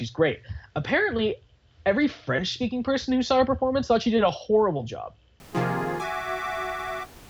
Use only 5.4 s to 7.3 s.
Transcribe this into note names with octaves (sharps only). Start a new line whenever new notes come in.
C3 D#3 F3 A#3 F4 G#4
F#4 E5 G#5 D6